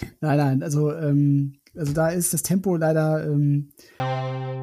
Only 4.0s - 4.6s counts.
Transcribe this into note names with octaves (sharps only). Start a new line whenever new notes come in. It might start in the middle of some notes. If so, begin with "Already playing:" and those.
Already playing: C3 C4